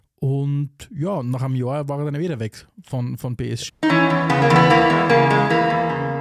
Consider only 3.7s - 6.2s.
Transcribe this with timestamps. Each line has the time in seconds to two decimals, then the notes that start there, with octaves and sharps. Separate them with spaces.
3.83 D#4
3.89 E3 C#4
4.10 E2
4.30 C#3 B3
4.42 A#3
4.50 E2
4.56 B3
4.70 E3 A#3
4.90 E2 G#3
5.09 C#3 A#3
5.30 E2 G#3
5.50 E3 A#3
5.70 E2
5.90 C#3